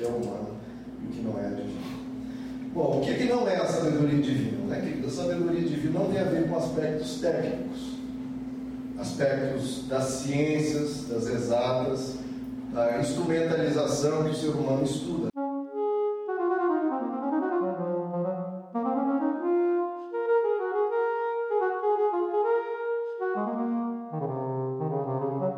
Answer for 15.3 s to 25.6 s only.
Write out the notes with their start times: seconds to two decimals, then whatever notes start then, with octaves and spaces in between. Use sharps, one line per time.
15.36 C#4
15.67 G#4
16.28 F#4
16.39 F4
16.49 F#4
16.59 F4
16.69 D#4
16.80 D#4
16.90 C4
17.00 A#3
17.11 C4
17.21 C#4
17.31 D#4
17.41 F#4
17.51 F4
17.61 F#3
17.72 F3
18.12 F3
18.24 F#3
18.74 A#3
18.85 C4
18.95 C#4
19.06 C#4
19.20 D#4
19.36 F4
20.13 A#4
20.27 A#4
20.44 G#4
20.59 F#4
20.73 G#4
20.90 A#4
21.50 G#4
21.61 F#4
21.82 G#4
21.97 G#4
22.13 F4
22.33 G#4
22.43 A#4
23.20 F#4
23.36 G#3
23.46 A#3
23.56 A#3
24.12 D#3
24.20 C#3
24.27 C3
24.80 D#3
24.90 C#3
25.05 C3
25.20 C#3
25.30 C#3
25.40 F#3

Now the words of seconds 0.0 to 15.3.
é humana e o que não é a divina. Bom, o que, que não é a sabedoria divina? Né, querido? A sabedoria divina não tem a ver com aspectos técnicos, aspectos das ciências, das exatas, da instrumentalização que o ser humano estuda